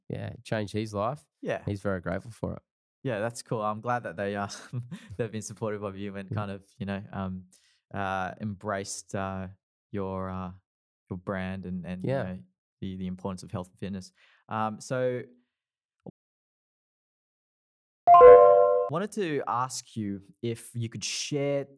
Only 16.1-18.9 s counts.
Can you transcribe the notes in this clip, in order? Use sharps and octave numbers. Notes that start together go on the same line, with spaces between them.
F5
C6
B4
D5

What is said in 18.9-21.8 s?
wanted to ask you if you could share